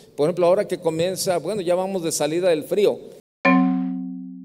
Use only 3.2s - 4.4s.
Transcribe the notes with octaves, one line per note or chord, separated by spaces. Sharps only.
F#3 C4 C#5